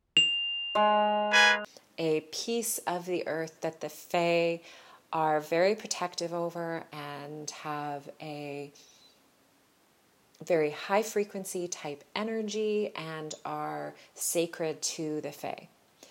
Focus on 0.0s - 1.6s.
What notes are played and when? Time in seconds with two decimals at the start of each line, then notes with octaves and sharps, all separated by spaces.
0.17 F7
0.75 G#3
1.31 A#3 B4 G#5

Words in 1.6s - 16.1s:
a piece of the earth that the Fae are very protective over and have a very high frequency type energy and are sacred to the Fae.